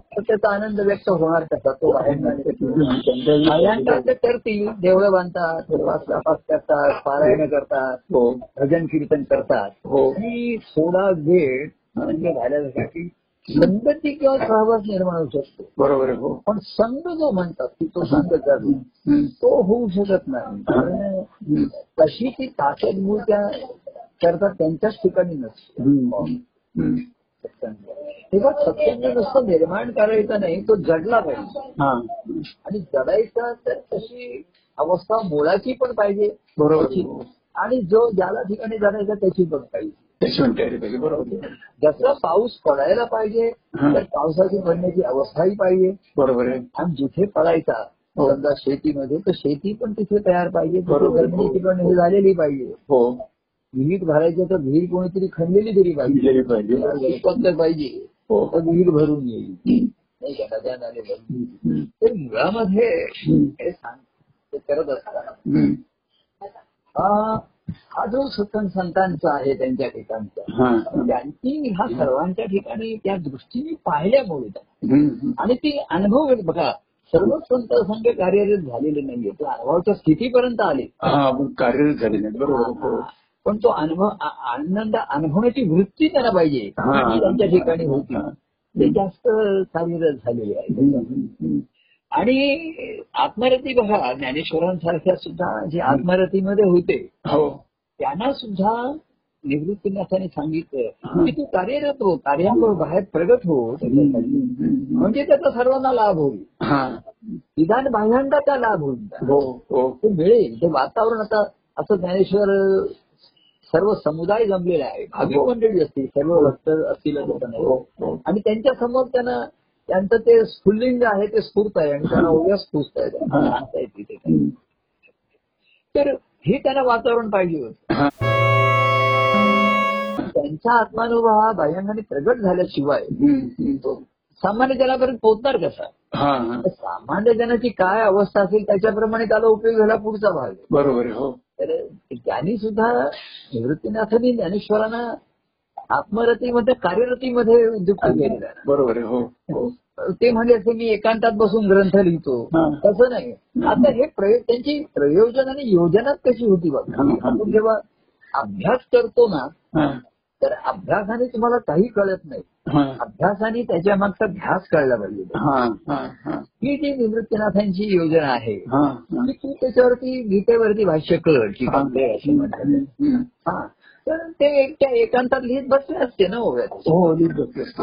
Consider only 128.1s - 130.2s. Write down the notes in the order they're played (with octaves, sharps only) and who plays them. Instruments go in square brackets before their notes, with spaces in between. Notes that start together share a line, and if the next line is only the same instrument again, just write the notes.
[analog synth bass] A#2 [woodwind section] C4 G4 E5 [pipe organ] C#5
[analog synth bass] G#3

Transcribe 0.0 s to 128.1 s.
तर त्याचा आनंद व्यक्त होणार कसा? तो बाह्यांगाचे करतील देवळं बांधतात वाचनापास करतात पारायण करतात हो. भजन कीर्तन करतात. हो. आणि थोडा वेळ म्हणजे घालण्यासाठी संगती किंवा सहवास निर्माण होऊ शकतो. बरोबर आहे हो. पण संघ जो म्हणतात की तो संघ जातो. तो होऊ शकत नाही. कारण तशी ती ताकद मूळ त्या करतात त्यांच्याच ठिकाणी नसते. तेव्हा सत्संग नुसतं निर्माण करायचा नाही तो जडला पाहिजे. हा. आणि जडायचा तर तशी अवस्था मुळाची पण पाहिजे. बरोबर त्याची- आणि जो ज्याला ठिकाणी जडायचा त्याची पण पाहिजे. जसं पाऊस पडायला पाहिजे हा. तर पावसाची पडण्याची अवस्थाही पाहिजे. बरोबर आहे. आणि जिथे पडायचा. समजा शेतीमध्ये तर शेती पण तिथे तयार पाहिजे बरोबर. झालेली पाहिजे. हो. विहीर भरायचं तर विहीर कोणीतरी खणलेली तरी पाहिजे. पाहिजे. पाहिजे. तर विहीर भरून येईल. हम्म. तर मुळामध्ये हम्म. हे सांग ते करत हम्म. हा हा जो सत्संग संतांचा आहे त्यांच्या ठिकाणचा. त्यांची हा सर्वांच्या ठिकाणी त्या दृष्टीने पाहिल्यामुळे. आणि ती अनुभव बघा सर्व संत संघ कार्यरत झालेले नाहीये ते अनुभवाच्या स्थितीपर्यंत आले हा कार्यरत झाले नाही बरोबर. पण तो अनुभव आनंद अनुभवण्याची वृत्ती त्यांना पाहिजे त्यांच्या ठिकाणी होती. ते जास्त कार्यरत झालेले आहे. आणि आत्मरती बघा ज्ञानेश्वरांसारख्या सुद्धा जे आत्मरतीमध्ये होते हो. त्यांना सुद्धा निवृत्तीनाथाने सांगितलं. हा. की तू कार्यरत हो कार्यावर बाहेर प्रगत हो. म्हणजे त्याचा सर्वांना लाभ होईल. हा. निदान बाह्यांचा लाभ होईल. हो हो. ते मिळेल. ते वातावरण आता असं ज्ञानेश्वर सर्व समुदाय जमलेला आहे. भाविक मंडळी असतील सर्व भक्त असतील हो हो. आणि त्यांच्यासमोर त्यांना त्यांचं ते स्फुल्लिंग आहे ते स्फूर्त आहे आणि त्यांना उद्या स्फूर्त आहे. हा. तर हे त्यांना वातावरण पाहिजे होतं.